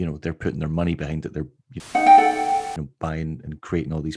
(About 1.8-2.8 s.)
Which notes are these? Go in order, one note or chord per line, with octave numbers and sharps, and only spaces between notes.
D#4 F#5
G5
A4 F#5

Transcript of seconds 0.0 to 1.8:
know they're putting their money behind it they're you